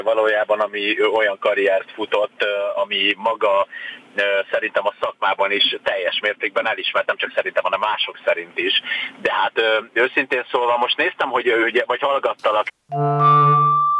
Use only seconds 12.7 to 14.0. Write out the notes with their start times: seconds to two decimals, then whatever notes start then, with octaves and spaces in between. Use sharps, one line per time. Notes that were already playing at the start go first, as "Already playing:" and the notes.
12.92 D3 F5
13.20 D6